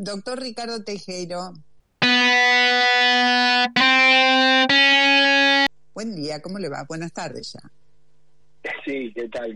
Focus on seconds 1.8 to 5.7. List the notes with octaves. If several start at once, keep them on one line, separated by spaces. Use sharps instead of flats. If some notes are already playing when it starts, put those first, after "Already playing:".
B3
B3
C4
C#4